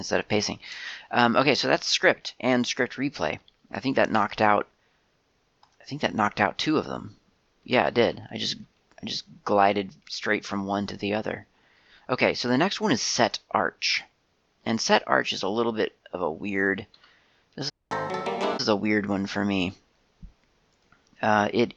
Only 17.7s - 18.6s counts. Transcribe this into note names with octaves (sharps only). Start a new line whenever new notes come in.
G#1 A4 C5 A#5
F#3 A4
G3 A#3
G3 G#3 A#3 D4 E4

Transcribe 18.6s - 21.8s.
is a weird one for me. Uh, it,